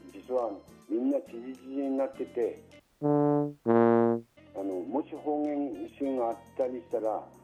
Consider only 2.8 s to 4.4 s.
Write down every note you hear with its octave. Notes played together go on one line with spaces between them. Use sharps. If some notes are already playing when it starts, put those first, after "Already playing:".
D3
A#2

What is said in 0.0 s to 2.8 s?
実はみんな知事知事になってて